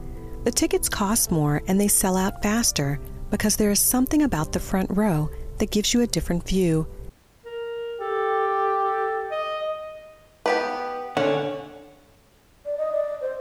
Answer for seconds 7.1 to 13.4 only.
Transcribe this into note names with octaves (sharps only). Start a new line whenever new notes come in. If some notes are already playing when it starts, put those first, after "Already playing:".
A#4
G4 A4
A4
A4
D#5
B3 G4 B4
D3 C#4 F#5
D5
D#5
D5
C5